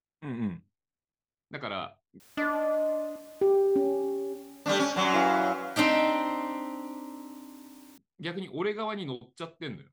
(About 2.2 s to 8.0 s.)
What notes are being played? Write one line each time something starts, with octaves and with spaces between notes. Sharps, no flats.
D4 C5 D#5
G4
C#4
G3 A3 D4
C#4
F#2 F#3
E3 F5
C4 D4 D#4 G4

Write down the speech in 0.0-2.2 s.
うんうん。だから